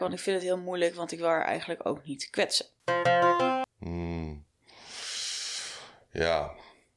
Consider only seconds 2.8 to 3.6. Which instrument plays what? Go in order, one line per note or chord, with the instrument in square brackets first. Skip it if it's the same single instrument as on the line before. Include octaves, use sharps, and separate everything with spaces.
[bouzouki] F3
F3
F4
C4